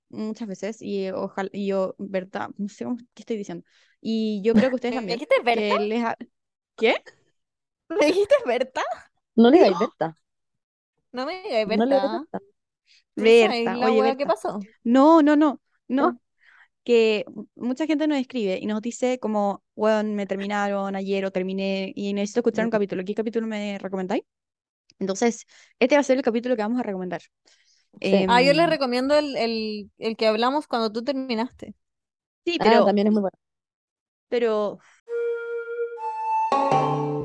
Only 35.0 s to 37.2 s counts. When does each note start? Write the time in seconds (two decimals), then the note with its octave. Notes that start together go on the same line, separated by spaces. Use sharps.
35.09 A#4
35.98 A5
36.52 C#4
36.71 D3 C4